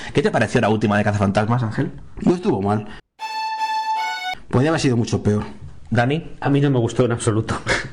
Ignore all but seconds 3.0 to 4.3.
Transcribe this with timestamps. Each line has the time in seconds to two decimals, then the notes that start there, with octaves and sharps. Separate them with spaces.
3.20 A5
3.58 A5
3.97 F#5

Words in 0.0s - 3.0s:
¿Qué te pareció la última de Cazafantasmas, Ángel? No estuvo mal.